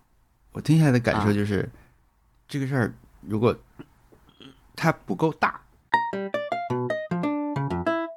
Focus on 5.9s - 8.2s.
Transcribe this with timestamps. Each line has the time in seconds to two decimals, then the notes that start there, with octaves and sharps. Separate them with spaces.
5.94 A#5
6.13 G3
6.34 D5
6.52 F5
6.70 B2
6.90 D#5
7.11 F3
7.23 D4
7.56 C#3
7.70 F2
7.86 E4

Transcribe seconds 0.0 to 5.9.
我听下来的感受啊就是，这个事儿如果它不够大，